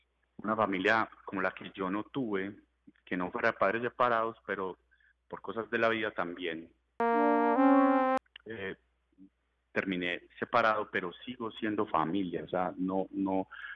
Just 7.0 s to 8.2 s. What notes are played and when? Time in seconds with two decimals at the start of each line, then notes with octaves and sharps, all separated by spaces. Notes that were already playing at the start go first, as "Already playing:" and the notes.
Already playing: A#3
7.15 D4
7.56 C4 C#4